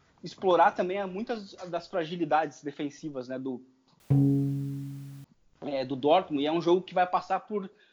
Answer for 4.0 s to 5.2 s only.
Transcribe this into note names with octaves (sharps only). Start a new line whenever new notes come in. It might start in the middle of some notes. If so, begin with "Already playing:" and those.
C#3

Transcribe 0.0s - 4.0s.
explorar também muitas das fragilidades defensivas né, do,